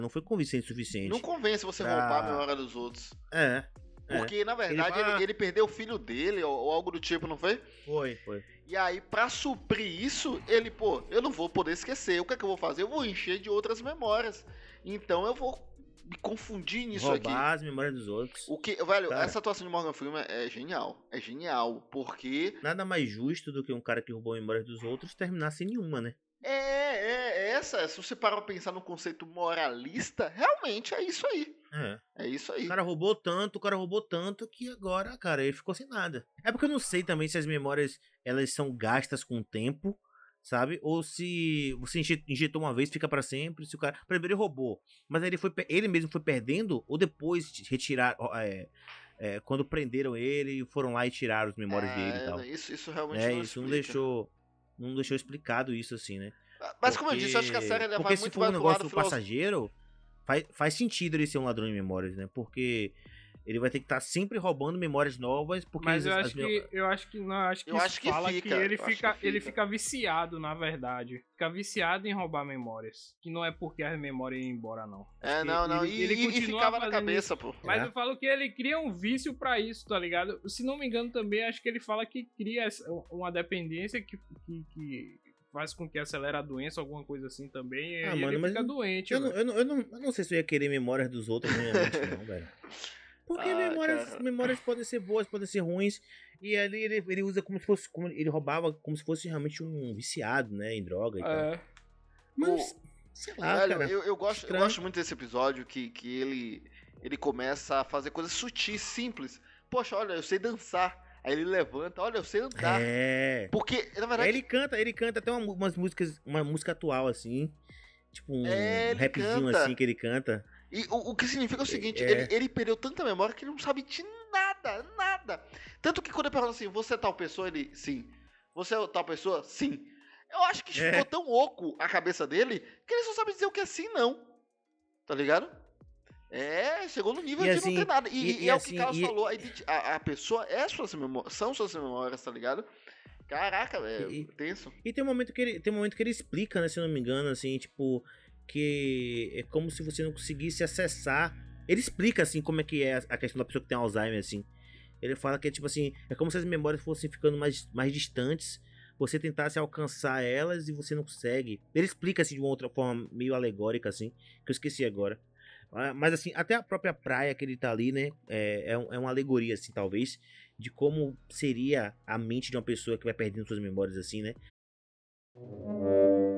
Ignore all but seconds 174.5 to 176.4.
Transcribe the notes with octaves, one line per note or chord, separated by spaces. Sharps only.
B2
G#2
F#2
G#3
G2